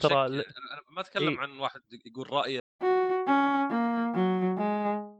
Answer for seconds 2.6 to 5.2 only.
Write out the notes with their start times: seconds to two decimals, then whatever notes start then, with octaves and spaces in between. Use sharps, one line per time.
2.82 F#4
3.26 C#4
3.71 A#3
4.15 F#3
4.58 G#3